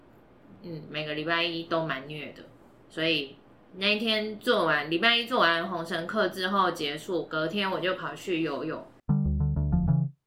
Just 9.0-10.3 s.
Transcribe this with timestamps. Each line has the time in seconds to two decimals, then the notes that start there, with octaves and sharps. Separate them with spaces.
9.09 D3 G3
9.25 D2
9.40 D3
9.56 D2
9.72 E1 F3
9.88 C#3 E3